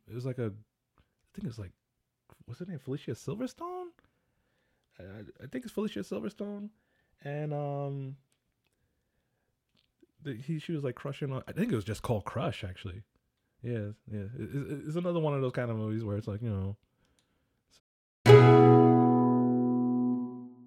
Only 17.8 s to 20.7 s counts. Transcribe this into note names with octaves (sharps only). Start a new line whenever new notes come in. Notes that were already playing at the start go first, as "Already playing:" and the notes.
B2 E4 G#4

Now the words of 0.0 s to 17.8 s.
it was like a, I think it was like, what's her name? Felicia Silverstone. I, I think it's Felicia Silverstone, and um, the, he she was like crushing on. I think it was just called Crush actually. Yeah, yeah. It's, it's another one of those kind of movies where it's like you know, it's